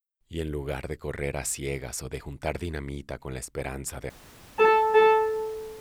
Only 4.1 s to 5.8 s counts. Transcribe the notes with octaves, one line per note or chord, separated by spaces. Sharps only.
A4 A5
A4 A5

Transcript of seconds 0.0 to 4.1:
Y en lugar de correr a ciegas o de juntar dinamita con la esperanza de